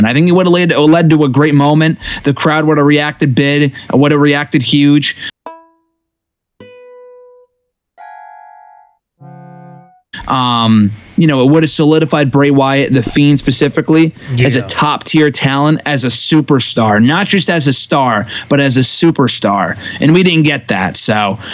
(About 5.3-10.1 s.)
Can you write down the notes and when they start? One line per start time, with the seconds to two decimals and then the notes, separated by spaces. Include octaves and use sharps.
5.46 E4
6.60 B4
7.98 F5 F#5 G#5 A5 G#6
9.20 C#3 F3 F#5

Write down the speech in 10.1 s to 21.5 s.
Um, you know, it would have solidified Bray Wyatt, the Fiend specifically, yeah. as a top tier talent, as a superstar, not just as a star, but as a superstar. And we didn't get that. So